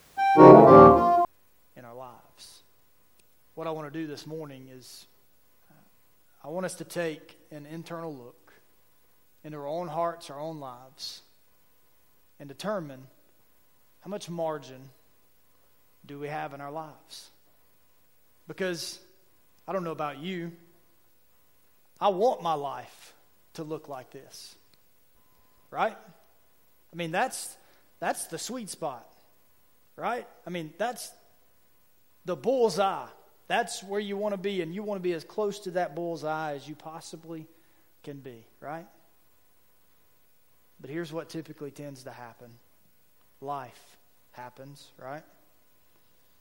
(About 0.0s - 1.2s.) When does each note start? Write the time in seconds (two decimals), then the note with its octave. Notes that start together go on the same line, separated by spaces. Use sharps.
0.18 G5
0.38 C#3 F3 G3 D#4 F#4 A#4
0.51 C#3 E3 A3
0.66 D#2 A#2 F3 C#4 F4 G4
0.95 F4